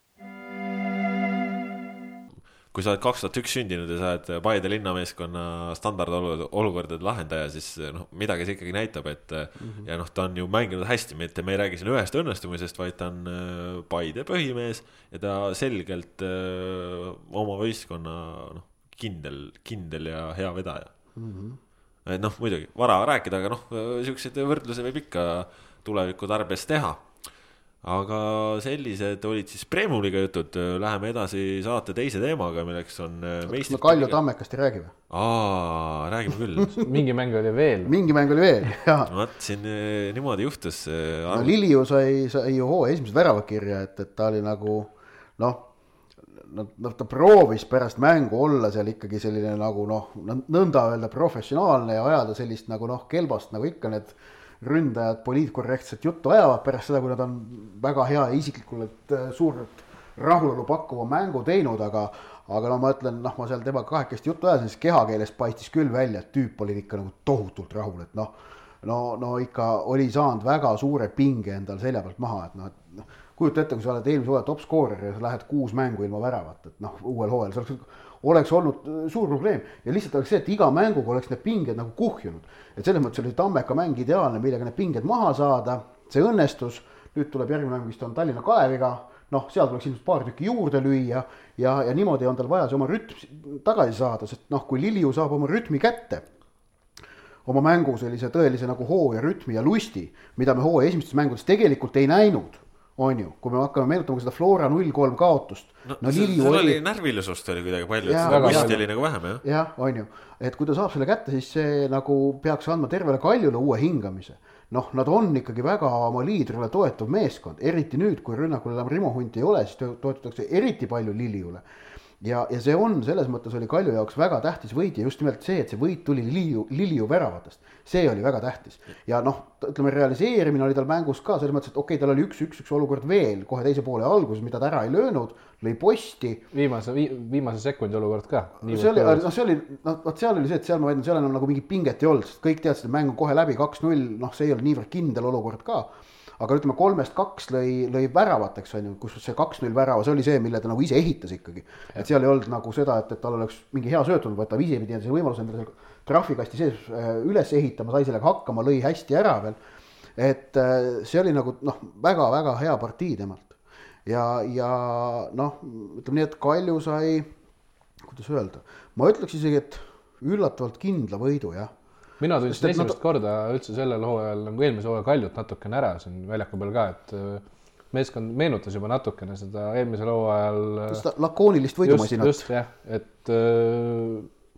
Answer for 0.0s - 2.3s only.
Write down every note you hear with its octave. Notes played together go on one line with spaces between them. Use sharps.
G3 B3 F5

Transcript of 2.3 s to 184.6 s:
kui sa oled kaks tuhat üks sündinud ja sa oled Paide linnameeskonna standardolukordade lahendaja, siis noh, midagi see ikkagi näitab, et mm -hmm. ja noh, ta on ju mänginud hästi, mitte me ei räägi siin ühest õnnestumisest, vaid ta on äh, Paide põhimees ja ta selgelt öö, äh, oma võistkonna noh, kindel, kindel ja hea vedaja mm. -hmm. et noh, muidugi vara rääkida, aga noh, siukseid võrdlusi võib ikka tuleviku tarbeks teha aga sellised olid siis Premium-liiga jutud, läheme edasi saate teise teemaga, milleks on. Äh, kas me Kalju Tammekast ei räägi või? aa, räägime küll mingi mäng oli veel. mingi mäng oli veel, jah. vot siin äh, niimoodi juhtus. no Liliu sai, sai ju hooaja esimesed väravad kirja, et, et ta oli nagu noh noh, noh, ta proovis pärast mängu olla seal ikkagi selline nagu noh, nõnda öelda professionaalne ja ajada sellist nagu noh, kelbast nagu ikka need ründajad poliitkorrektset juttu ajavad pärast seda, kui nad on väga hea ja isiklikult äh, suurt rahulolu pakkuva mängu teinud, aga aga no ma ütlen, noh, ma seal temaga kahekesti juttu ajasin, siis kehakeelest paistis küll välja, et tüüp oli ikka nagu tohutult rahul, et noh, no, no ikka oli saanud väga suure pinge endal selja pealt maha, et noh, et noh, kujuta ette, kui sa oled eelmise hooaja top skoorer ja sa lähed kuus mängu ilma väravat, et noh, uuel hooajal, see oleks oleks olnud äh, suur probleem. Ja lihtsalt oleks see, et iga mänguga oleks need pinged nagu kuhjunud. et selles mõttes oli Tammeka mäng ideaalne, millega need pinged maha saada, see õnnestus, nüüd tuleb järgmine mäng vist on Tallinna Kaleviga, noh, seal tuleks ilmselt paar tükki juurde lüüa ja, ja niimoodi on tal vaja see oma rütm tagasi saada, sest noh, kui Liliu saab oma rütmi kätte oma mängu sellise tõelise nagu hoo ja rütmi ja lusti, mida me hooaja esimestes mängudes tegelikult ei näinud on ju, kui me hakkame meenutama seda Flora null kolm kaotust. no, no seal oli, oli närvilisust oli kuidagi palju, et seda kusti oli nagu vähem jah. jah, on ju, et kui ta saab selle kätte, siis see nagu peaks andma tervele Kaljule uue hingamise. noh, nad on ikkagi väga oma liidrile toetuv meeskond, eriti nüüd, kui rünnakul enam Rimo Hunti ei ole, siis toetatakse eriti palju Liliule ja, ja see on selles mõttes oli Kalju jaoks väga tähtis võit ja just nimelt see, et see võit tuli Liliu, Liliu väravatest. see oli väga tähtis ja noh, ütleme realiseerimine oli tal mängus ka selles mõttes, et okei okay,, tal oli üks, üks, üks olukord veel kohe teise poole alguses, mida ta ära ei löönud, lõi posti. viimase vi,, viimase sekundi olukord ka. see oli, noh, see oli, noh, vot seal oli see, et seal ma väidan, seal enam nagu mingit pinget ei olnud, sest kõik teadsid, et mäng on kohe läbi, kaks-null, noh, see ei olnud niivõrd kindel olukord ka aga ütleme, kolmest kaks lõi, lõi väravateks, on ju, kus see kaks-null värava, see oli see, mille ta nagu ise ehitas ikkagi. et seal ei olnud nagu seda, et, et tal oleks mingi hea sööt olnud, vaid ta ise pidi endale võimaluse endale trahvikasti sees äh, üles ehitama, sai sellega hakkama, lõi hästi ära veel. et äh, see oli nagu noh, väga-väga hea partii temalt. ja, ja noh, ütleme nii, et Kalju sai, kuidas öelda, ma ütleks isegi, et üllatavalt kindla võidu, jah mina tundsin esimest nad... korda üldse sellel hooajal nagu eelmise hooaja Kaljut natukene ära siin väljaku peal ka, et äh, meeskond meenutas juba natukene seda eelmisel hooajal. Äh, seda lakoonilist võidumasinat. just, jah, et äh,